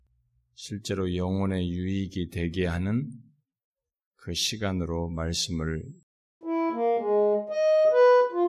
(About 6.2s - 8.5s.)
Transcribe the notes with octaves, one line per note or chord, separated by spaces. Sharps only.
E4
A#3
G#3
D#5
B4
F4